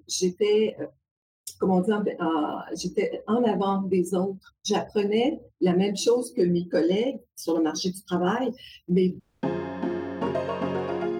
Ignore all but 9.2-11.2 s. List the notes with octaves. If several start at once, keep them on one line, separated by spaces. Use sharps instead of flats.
F#2 F3 G#4 C5
F#2 F3
F#2 C#3 F#3 A#4 C#5
C5 D#5
A#4 C#5
F#2 C#3 F#3 G#4 C5
F#4 A#4
F4 G#4
A#2 F4 G#4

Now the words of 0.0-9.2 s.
j'étais, comment dire, euh, j'étais en avant des autres. J'apprenais la même chose que mes collègues sur le marché du travail, mais